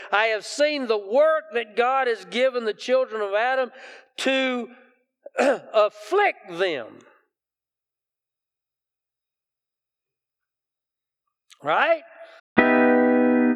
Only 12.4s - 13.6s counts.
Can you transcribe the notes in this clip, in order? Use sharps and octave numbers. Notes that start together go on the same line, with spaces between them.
B3 D#4 G4 B4 E5